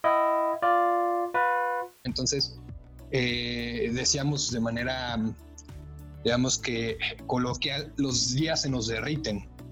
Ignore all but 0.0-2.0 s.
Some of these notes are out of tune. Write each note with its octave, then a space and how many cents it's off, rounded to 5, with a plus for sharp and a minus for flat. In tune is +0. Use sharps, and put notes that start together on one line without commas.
E4 +10 D#5 +0 F#5 +35
F4 +0 D5 +0
F4 +40 B4 +0